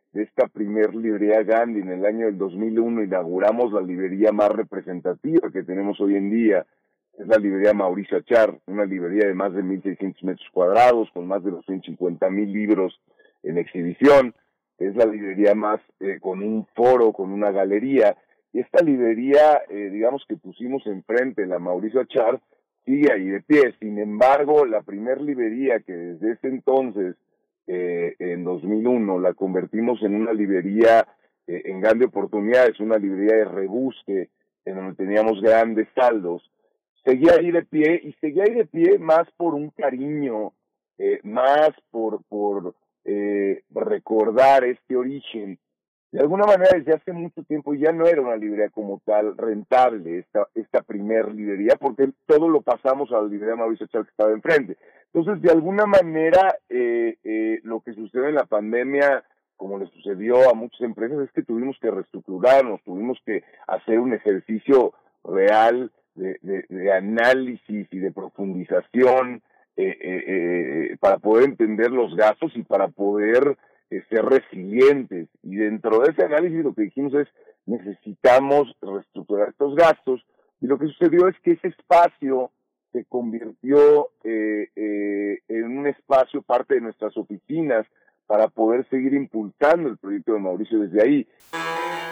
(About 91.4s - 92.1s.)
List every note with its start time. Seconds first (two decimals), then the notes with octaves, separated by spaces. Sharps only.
91.53 E3
91.76 F3
91.91 E3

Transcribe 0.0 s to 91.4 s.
de esta primer librería Gandhi en el año del 2001 inauguramos la librería más representativa que tenemos hoy en día, es la librería Mauricio Achar, una librería de más de 1.600 metros cuadrados, con más de 250 mil libros en exhibición, es la librería más eh, con un foro, con una galería, y esta librería, eh, digamos que pusimos enfrente, la Mauricio Achar, sigue ahí de pie. Sin embargo, la primer librería que desde ese entonces, eh, en 2001, la convertimos en una librería eh, en grande oportunidades, una librería de rebusque, en donde teníamos grandes saldos, seguía ahí de pie y seguía ahí de pie más por un cariño, eh, más por, por eh, recordar este origen de alguna manera desde hace mucho tiempo ya no era una librería como tal rentable esta, esta primer librería porque todo lo pasamos a la librería Mauricio Chávez que estaba enfrente. Entonces, de alguna manera, eh, eh, lo que sucede en la pandemia, como le sucedió a muchas empresas, es que tuvimos que reestructurarnos, tuvimos que hacer un ejercicio real de, análisis y de profundización eh, eh, eh para poder entender los gastos y para poder ser resilientes. Y dentro de ese análisis lo que dijimos es, necesitamos reestructurar estos gastos. Y lo que sucedió es que ese espacio se convirtió eh, eh, en un espacio parte de nuestras oficinas para poder seguir impulsando el proyecto de Mauricio desde ahí.